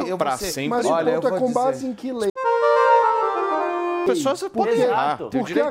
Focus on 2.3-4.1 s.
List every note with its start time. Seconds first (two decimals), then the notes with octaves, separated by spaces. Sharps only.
2.36 C5
2.44 A#4
2.62 D5
2.75 C5
2.89 A#4
3.02 A4
3.14 A4
3.21 G4
3.35 F4
3.41 G4
3.51 D#4
3.59 F4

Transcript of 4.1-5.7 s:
pessoas podem porque, errar, tem o porque a.